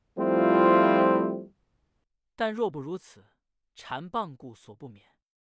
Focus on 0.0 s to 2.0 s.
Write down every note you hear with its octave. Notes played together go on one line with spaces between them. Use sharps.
F3 G3 A3 C4 E4 F4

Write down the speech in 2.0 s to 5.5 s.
但若不如此，缠棒故所不免。